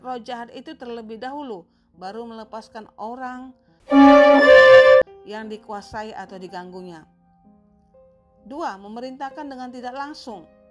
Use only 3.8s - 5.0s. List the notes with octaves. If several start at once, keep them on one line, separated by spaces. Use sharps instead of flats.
C#4 D5
C5 D5 A6